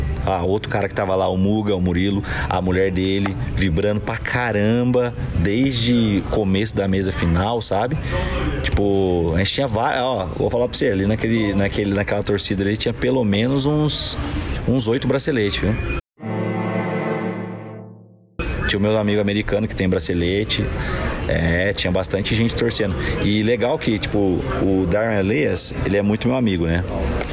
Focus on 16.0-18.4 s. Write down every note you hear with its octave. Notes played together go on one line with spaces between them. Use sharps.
A2 D#3 F3 F#3 A3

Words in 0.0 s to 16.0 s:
Ah, outro cara que tava lá, o Muga, o Murilo, a mulher dele, vibrando pra caramba desde começo da mesa final, sabe? Tipo, a gente tinha vários, ó, vou falar pra você, ali naquele, naquele, naquela torcida ali tinha pelo menos uns uns oito braceletes, viu?